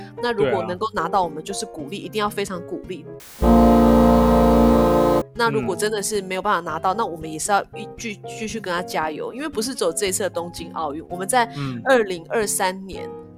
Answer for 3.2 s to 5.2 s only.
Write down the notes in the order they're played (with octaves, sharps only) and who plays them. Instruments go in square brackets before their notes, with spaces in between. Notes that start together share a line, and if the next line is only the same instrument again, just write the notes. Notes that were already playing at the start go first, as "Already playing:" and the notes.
[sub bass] A#1 [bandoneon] A#2 D3 F3 [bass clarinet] A#3